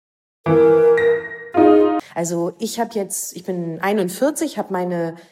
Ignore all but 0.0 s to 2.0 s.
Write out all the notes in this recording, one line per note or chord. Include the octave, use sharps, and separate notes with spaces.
E3 A#4
A#6
D#4 F4 G#4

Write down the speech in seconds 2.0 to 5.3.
Also ich habe jetzt, ich bin 41, habe meine